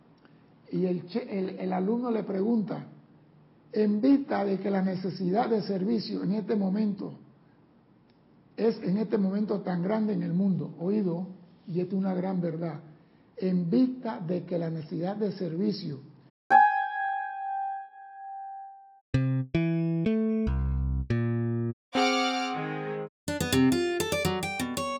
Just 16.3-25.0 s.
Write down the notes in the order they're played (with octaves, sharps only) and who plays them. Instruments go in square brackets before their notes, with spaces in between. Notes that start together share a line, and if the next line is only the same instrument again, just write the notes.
[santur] G5 G#5
[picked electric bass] C3
E3
A3
C2
A#2
[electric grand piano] C4 G#4 [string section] F#5 D6 F6
[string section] D#3 G#3
[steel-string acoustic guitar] D4
B3
C3
F4
A4
D5
F#3
G5
B2
C#5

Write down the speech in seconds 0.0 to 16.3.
Y el, el, alumno le pregunta, en vista de que la necesidad de servicio en este momento es en este momento tan grande en el mundo, oído, y es una gran verdad, en vista de que la necesidad de servicio